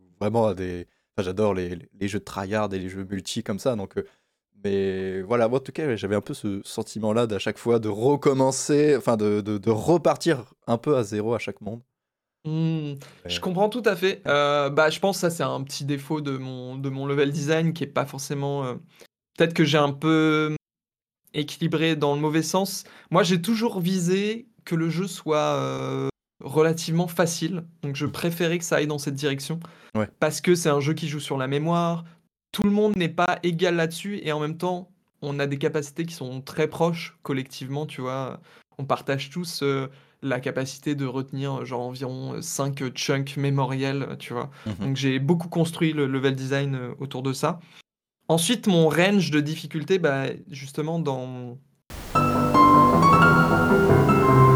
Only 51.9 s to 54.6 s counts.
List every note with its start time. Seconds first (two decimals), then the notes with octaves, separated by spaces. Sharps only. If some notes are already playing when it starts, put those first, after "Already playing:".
52.15 G1 E6
52.35 G1
52.54 G2 C6
52.74 G1
52.93 E2
53.02 C#6
53.13 E1 E6
53.22 F6
53.32 E1
53.51 E2
53.70 G3
53.89 C#2
54.09 G3 E6
54.22 C6
54.28 C3
54.36 C6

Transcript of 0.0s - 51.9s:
vraiment à des. Enfin, j'adore les, les, jeux de tryhard et les jeux multi comme ça. Donc, euh, mais voilà, moi, en tout cas, j'avais un peu ce sentiment-là d'à chaque fois de recommencer, enfin, de, de, de, repartir un peu à zéro à chaque monde. Mmh, je comprends tout à fait. Euh, bah, je pense que ça, c'est un petit défaut de mon, de mon level design qui est pas forcément. Euh, peut-être que j'ai un peu équilibré dans le mauvais sens. Moi, j'ai toujours visé que le jeu soit euh, relativement facile. Donc, je préférais que ça aille dans cette direction. Parce que c'est un jeu qui joue sur la mémoire. Tout le monde n'est pas égal là-dessus. Et en même temps, on a des capacités qui sont très proches collectivement, tu vois. On partage tous euh, la capacité de retenir genre environ 5 chunks mémoriels, tu vois. Mhm. Donc j'ai beaucoup construit le level design euh, autour de ça. Ensuite, mon range de difficulté, bah, justement, dans...